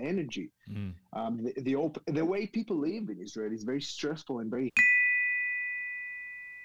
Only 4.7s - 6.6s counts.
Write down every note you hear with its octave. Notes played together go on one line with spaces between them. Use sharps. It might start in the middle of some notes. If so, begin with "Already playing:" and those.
B6 D#7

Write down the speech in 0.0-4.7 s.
energy. Mm. Um, the the, op- the way people live in Israel is very stressful and very